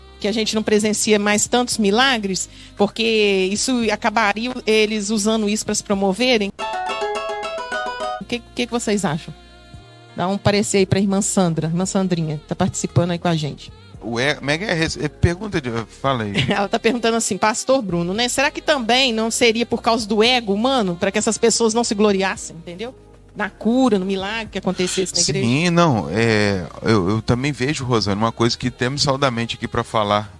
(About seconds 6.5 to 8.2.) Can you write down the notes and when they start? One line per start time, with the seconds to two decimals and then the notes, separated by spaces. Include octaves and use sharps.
6.59 C#5 E5 A5
6.73 F#4
6.86 C#5 E5 A5
7.01 G#4
7.15 C#5 E5
7.29 G#4
7.43 C#5 E5
7.58 B4
7.72 D#5 F#5
7.86 B4
8.00 D#5 F#5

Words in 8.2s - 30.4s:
O que, que, que vocês acham? Dá um parecer aí para irmã Sandra, irmã Sandrinha, está participando aí com a gente. O mega é, é, pergunta de, fala aí. Ela está perguntando assim, Pastor Bruno, né? Será que também não seria por causa do ego humano para que essas pessoas não se gloriassem, entendeu? Na cura, no milagre que acontecesse na igreja. Sim, não. É, eu, eu também vejo, Rosana, uma coisa que temos saudamente aqui para falar.